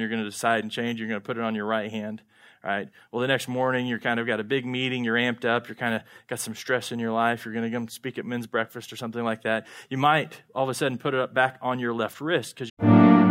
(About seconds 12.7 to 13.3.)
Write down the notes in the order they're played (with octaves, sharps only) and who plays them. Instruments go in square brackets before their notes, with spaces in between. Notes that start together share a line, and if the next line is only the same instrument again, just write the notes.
[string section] A2 F#3 A#3 D4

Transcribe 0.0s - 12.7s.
you're going to decide and change you're going to put it on your right hand right? Well, the next morning you're kind of got a big meeting, you're amped up, you're kind of got some stress in your life, you're going to come speak at men's breakfast or something like that. You might all of a sudden put it up back on your left wrist because